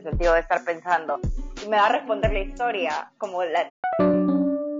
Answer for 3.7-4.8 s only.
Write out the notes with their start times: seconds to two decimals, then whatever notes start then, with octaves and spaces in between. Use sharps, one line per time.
3.84 F#5
3.93 E5
3.99 F#3 D4 D5
4.14 F#3
4.28 C#4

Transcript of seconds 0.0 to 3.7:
sentido de estar pensando, y me va a responder la historia como la